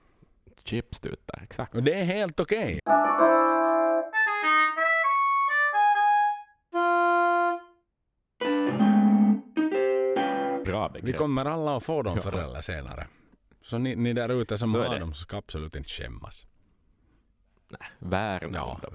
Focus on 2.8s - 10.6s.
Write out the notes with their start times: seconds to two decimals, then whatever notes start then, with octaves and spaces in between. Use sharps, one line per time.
2.86 D4 E5 G#5
3.04 D5 C#6
3.18 E4 C5
4.14 A5
4.27 G#4
4.43 D#4
4.77 E5
5.04 C#6
5.49 D5
5.74 G#5
5.94 G#5
6.74 F4
8.41 D4 B4
8.66 G#2 C3 F4 D5
8.79 G#3 A3 B3 C#4 G5
9.57 D#4
9.72 G4 C5
10.16 C#4 F4 B4 D5 G5